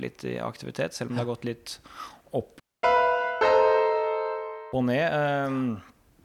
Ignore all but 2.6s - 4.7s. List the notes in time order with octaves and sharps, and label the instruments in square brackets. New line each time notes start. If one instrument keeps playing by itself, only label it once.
[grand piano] B4 E5 F5
A4 C5 D#5 A#5